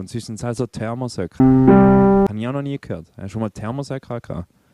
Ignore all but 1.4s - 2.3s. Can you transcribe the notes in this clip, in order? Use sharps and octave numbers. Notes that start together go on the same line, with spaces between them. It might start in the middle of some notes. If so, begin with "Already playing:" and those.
Already playing: C3
G3